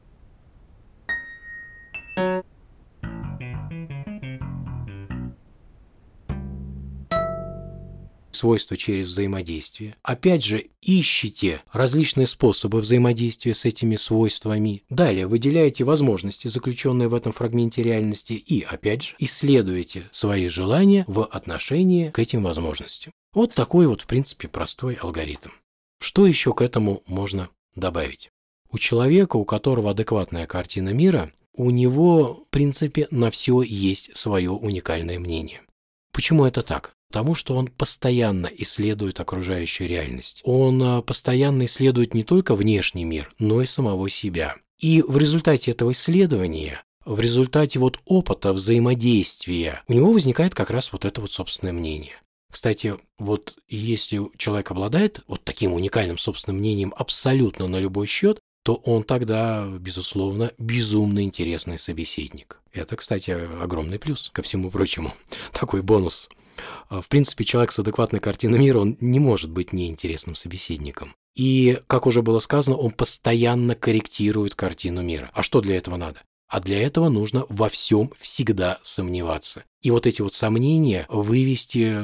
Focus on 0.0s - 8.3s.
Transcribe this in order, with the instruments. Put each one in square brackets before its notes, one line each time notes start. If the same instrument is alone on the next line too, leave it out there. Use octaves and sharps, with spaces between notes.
[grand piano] A#6
E7
F#3
[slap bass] A1
F#1
B2
G1
E3
C#3
G#3
C3
F1
E1
G2
B1
C#2 G3
[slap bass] F#1 F3 [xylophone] E5 E6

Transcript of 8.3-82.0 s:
свойства через взаимодействие. Опять же, ищете различные способы взаимодействия с этими свойствами. Далее выделяете возможности, заключенные в этом фрагменте реальности, и, опять же, исследуете свои желания в отношении к этим возможностям. Вот такой вот, в принципе, простой алгоритм. Что еще к этому можно добавить? У человека, у которого адекватная картина мира, у него, в принципе, на все есть свое уникальное мнение. Почему это так? Потому что он постоянно исследует окружающую реальность. Он а, постоянно исследует не только внешний мир, но и самого себя. И в результате этого исследования, в результате вот опыта взаимодействия, у него возникает как раз вот это вот собственное мнение. Кстати, вот если человек обладает вот таким уникальным собственным мнением абсолютно на любой счет, то он тогда, безусловно, безумно интересный собеседник. Это, кстати, огромный плюс ко всему прочему. Такой бонус. А, в принципе, человек с адекватной картиной мира, он не может быть неинтересным собеседником. И, как уже было сказано, он постоянно корректирует картину мира. А что для этого надо? А для этого нужно во всем всегда сомневаться. И вот эти вот сомнения вывести